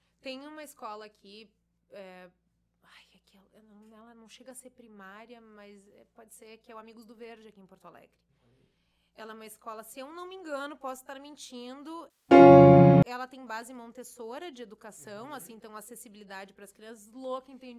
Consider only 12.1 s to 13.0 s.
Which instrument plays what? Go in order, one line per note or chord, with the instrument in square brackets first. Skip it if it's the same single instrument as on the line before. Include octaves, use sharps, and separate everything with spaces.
[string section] F2 C#3 F#3 [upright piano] C#4 F4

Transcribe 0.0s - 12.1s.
Tem uma escola aqui. é, Ai, é que ela, ela não chega a ser primária, mas é, pode ser que é o Amigos do Verde aqui em Porto Alegre. Ela é uma escola, se eu não me engano, posso estar mentindo,